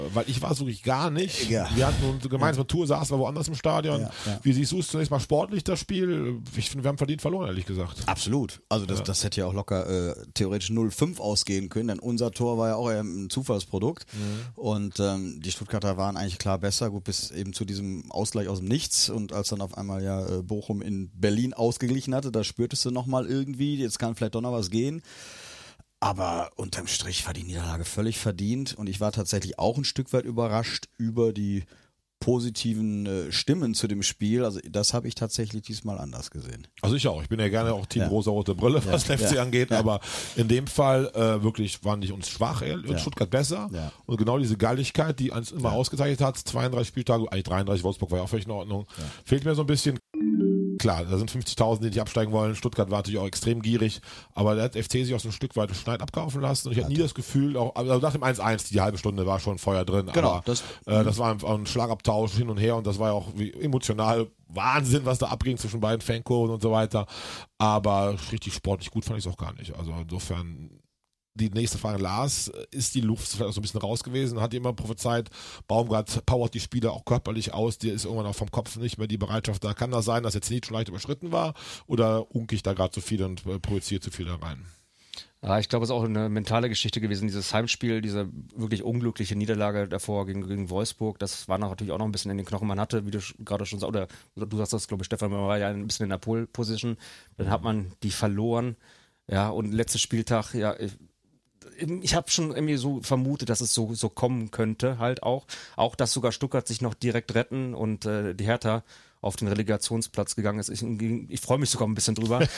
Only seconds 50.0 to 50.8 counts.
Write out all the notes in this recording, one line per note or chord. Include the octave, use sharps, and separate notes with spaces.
D#4
A3
D4
F#3
G4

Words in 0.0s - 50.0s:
Weil ich war so wirklich gar nicht. Ja. Wir hatten eine gemeinsame Tour, saßen wir woanders im Stadion. Ja, ja. Wie siehst du es zunächst mal sportlich, das Spiel? Ich finde, wir haben verdient verloren, ehrlich gesagt. Absolut. Also das, das hätte ja auch locker äh, theoretisch 0-5 ausgehen können, denn unser Tor war ja auch ein Zufallsprodukt. Mhm. Und ähm, die Stuttgarter waren eigentlich klar besser, gut, bis eben zu diesem Ausgleich aus dem Nichts. Und als dann auf einmal ja äh, Bochum in Berlin ausgeglichen hatte, da spürtest du nochmal irgendwie, jetzt kann vielleicht doch noch was gehen. Aber unterm Strich war die Niederlage völlig verdient und ich war tatsächlich auch ein Stück weit überrascht über die positiven äh, Stimmen zu dem Spiel. Also das habe ich tatsächlich diesmal anders gesehen. Also ich auch. Ich bin ja gerne auch Team ja. rosa-rote Brille, was ja. FC ja. angeht. Aber in dem Fall äh, wirklich waren die uns schwach. In Stuttgart besser. Und genau diese Galligkeit, die uns immer ausgezeichnet hat, 32 Spieltage, eigentlich 33, Wolfsburg war ja auch völlig in Ordnung. Fehlt mir so ein bisschen.